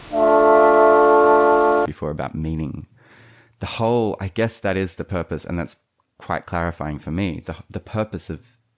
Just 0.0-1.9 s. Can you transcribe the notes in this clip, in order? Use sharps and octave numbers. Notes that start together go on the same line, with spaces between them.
A3 D4 F4 E5